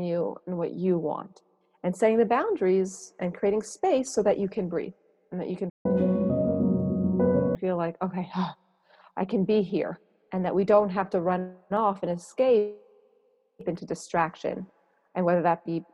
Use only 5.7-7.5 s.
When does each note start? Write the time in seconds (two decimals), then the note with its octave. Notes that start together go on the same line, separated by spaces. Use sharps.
5.85 F#3 B4
6.00 F#3 C#5
6.15 F#3
6.30 C#3 D#5
6.44 A#3
6.60 F#3
6.74 C#3
6.90 F#3
7.04 F#3
7.19 A#3 B4
7.34 C#3 C#5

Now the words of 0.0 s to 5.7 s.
you and what you want, and setting the boundaries and creating space so that you can breathe and that you can